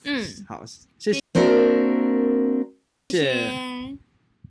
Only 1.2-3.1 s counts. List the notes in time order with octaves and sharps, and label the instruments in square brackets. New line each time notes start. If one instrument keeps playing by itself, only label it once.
[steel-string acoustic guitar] A#3 C4 D4 F#4 A#4 E5